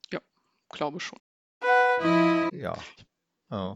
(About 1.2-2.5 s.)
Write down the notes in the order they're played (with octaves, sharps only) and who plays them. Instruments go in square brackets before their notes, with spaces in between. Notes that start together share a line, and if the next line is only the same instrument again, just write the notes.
[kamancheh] B4 F#5
[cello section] F3 E4 [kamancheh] D#5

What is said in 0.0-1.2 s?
Ja, glaube schon.